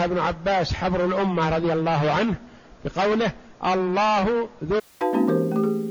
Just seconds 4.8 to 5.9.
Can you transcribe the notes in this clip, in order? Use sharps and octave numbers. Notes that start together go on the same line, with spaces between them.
D#4 F#4 B4 F5 A5
G#3 A#3 C4 C#4 D#4 F#4
E3 G4 A#4 C5
A3 G4
G#4